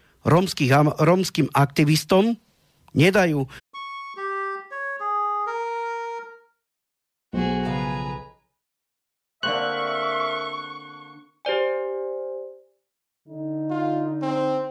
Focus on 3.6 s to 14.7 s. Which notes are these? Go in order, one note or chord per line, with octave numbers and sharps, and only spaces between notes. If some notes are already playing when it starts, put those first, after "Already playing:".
C#6
G4
C#5
G#4
A#4
B1 F#4 G#4 C5
C#3 F3 G#4 B4 F5 A#5
D3 A#3 C4 A#4 E5 C#6 F#6
G4 C5 D5 G#5
D3 D#4
F4
C4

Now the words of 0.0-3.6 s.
romských, romským aktivistom, nedajú